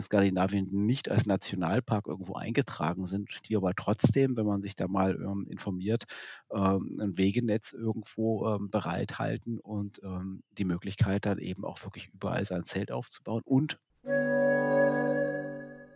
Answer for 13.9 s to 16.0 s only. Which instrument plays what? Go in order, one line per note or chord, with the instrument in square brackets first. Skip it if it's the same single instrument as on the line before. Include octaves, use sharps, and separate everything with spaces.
[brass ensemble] D3 G3 B3 [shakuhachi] C#5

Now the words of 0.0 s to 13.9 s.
Skandinavien nicht als Nationalpark irgendwo eingetragen sind, die aber trotzdem, wenn man sich da mal ähm, informiert, ähm, ein Wegenetz irgendwo ähm, bereithalten und ähm, die Möglichkeit dann eben auch wirklich überall sein Zelt aufzubauen. Und